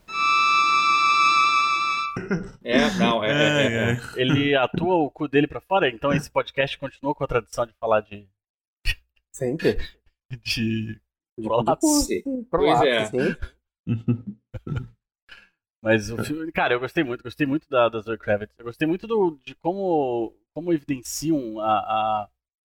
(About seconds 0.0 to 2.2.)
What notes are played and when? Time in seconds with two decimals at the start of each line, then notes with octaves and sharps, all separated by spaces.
0.13 D6 E6